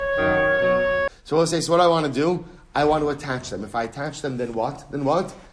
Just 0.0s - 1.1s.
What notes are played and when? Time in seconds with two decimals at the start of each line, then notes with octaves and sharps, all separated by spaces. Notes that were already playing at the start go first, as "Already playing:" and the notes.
Already playing: C#5
0.17 F#2 D#3 F#3
0.58 B2 F#3 C#5